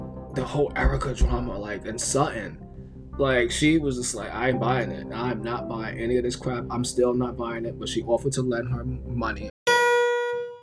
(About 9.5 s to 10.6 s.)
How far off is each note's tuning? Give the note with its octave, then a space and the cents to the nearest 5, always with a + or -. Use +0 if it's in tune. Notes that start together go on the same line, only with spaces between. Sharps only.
B4 -45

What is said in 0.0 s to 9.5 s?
the whole Erika drama, like and Sutton like she was just like, I ain't buying it. I'm not buying any of this crap. I'm still not buying it. But she offered to lend her money,